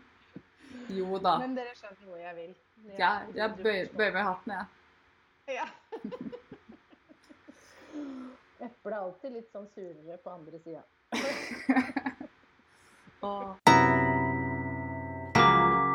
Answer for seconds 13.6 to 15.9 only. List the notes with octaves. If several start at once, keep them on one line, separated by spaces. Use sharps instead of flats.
F#2 C3 B3 E4 A#5 B6
C#2 C#3 F3 F#3 A#3 D6 B6